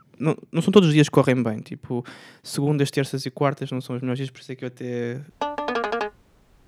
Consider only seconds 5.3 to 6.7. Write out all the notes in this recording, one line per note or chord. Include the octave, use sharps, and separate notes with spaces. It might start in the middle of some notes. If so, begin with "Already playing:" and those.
D4
D4
B3
A#3
G#3
A#3
G#3